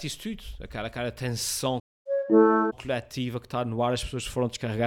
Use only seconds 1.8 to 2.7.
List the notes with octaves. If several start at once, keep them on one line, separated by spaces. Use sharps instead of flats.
C#5
A3 E4 A4